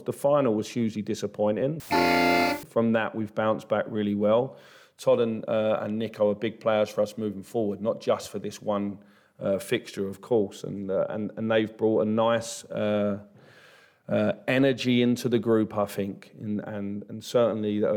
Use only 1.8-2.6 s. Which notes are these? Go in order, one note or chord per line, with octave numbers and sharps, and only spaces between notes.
F2 D4 F4 G4 C#5 F5 A5